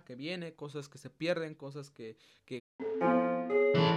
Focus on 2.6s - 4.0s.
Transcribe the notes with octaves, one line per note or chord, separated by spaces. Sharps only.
C4 A4
F3 B3 E4 G#5
G#4 C#5
E3 A4